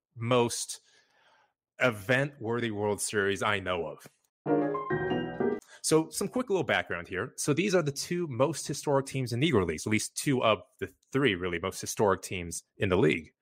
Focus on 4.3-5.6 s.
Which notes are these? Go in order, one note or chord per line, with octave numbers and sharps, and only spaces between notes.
D#3 G#3 D4 F4 A#4 C#5
G#4 C#5
C6
A1 D#2 B2 G6 A#6
B1 E3 B3 F7
G#3 A#3 B3 D#4 G4 G#4